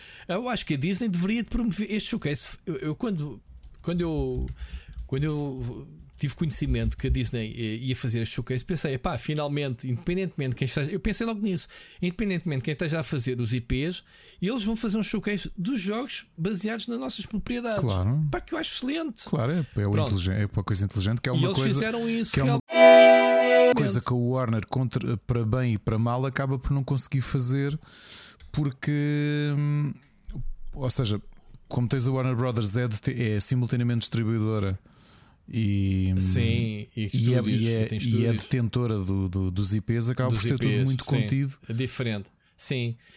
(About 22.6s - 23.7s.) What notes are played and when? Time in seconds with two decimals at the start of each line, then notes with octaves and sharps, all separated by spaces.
22.71 B3 E4 G4
23.37 B3 E4 B4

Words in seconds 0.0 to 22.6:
Eu acho que a Disney deveria promover este showcase. Eu, eu quando, quando eu quando eu tive conhecimento que a Disney eh, ia fazer este showcase, pensei, pá, finalmente, independentemente de quem esteja, eu pensei logo nisso, independentemente de quem esteja a fazer os IPs, eles vão fazer um showcase dos jogos baseados nas nossas propriedades. Claro. Pá, que eu acho excelente. Claro, é, é, é uma coisa inteligente, que é uma coisa isso, que é uma